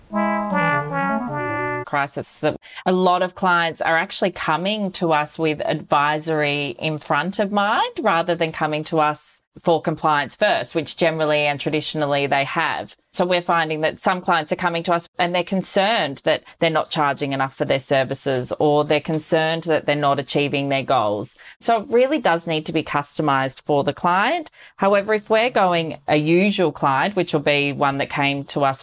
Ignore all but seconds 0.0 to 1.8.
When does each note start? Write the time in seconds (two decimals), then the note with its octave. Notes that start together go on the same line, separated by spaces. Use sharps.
0.13 G#3 E4
0.51 F#3 D4
0.61 E3
0.71 C#3
0.81 D3
0.90 E3 C#4
1.00 F#3
1.10 A3
1.19 B3
1.29 C#3 D4
1.39 B2
1.49 A2
1.58 B2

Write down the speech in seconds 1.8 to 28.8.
crisis that a lot of clients are actually coming to us with advisory in front of mind rather than coming to us for compliance first, which generally and traditionally they have. So we're finding that some clients are coming to us and they're concerned that they're not charging enough for their services or they're concerned that they're not achieving their goals. So it really does need to be customized for the client. However, if we're going a usual client, which will be one that came to us